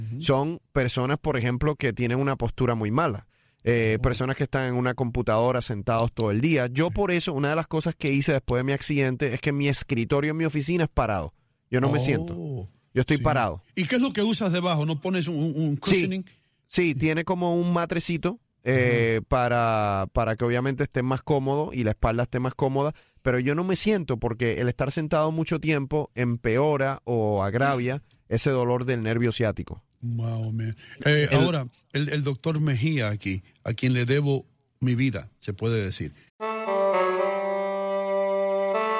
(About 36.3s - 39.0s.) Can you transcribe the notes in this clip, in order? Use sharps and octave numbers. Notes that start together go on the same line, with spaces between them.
A3
G3
F#3
G3
A3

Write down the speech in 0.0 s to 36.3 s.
son personas, por ejemplo, que tienen una postura muy mala. Eh, Personas que están en una computadora sentados todo el día. Yo por eso, una de las cosas que hice después de mi accidente es que mi escritorio en mi oficina es parado. Yo no me Oh, siento. Yo estoy parado. ¿Y qué es lo que usas debajo? ¿No pones un, un cushioning? Sí, tiene como un matrecito eh, para, para que obviamente esté más cómodo y la espalda esté más cómoda, pero yo no me siento porque el estar sentado mucho tiempo empeora o agravia ese dolor del nervio ciático. Wow, man. Eh, El- ahora, el, el doctor Mejía aquí, a quien le debo mi vida, se puede decir.